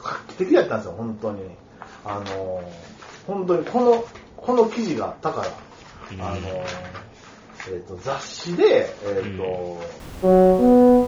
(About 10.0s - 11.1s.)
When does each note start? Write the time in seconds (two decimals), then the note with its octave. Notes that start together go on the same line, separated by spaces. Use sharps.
10.23 F#3
10.59 B3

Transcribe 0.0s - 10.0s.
期的だったんですよ、本当に。あの、本当に、この、この記事があったから、うんあの、えっ、と、雑誌で、えっ、と、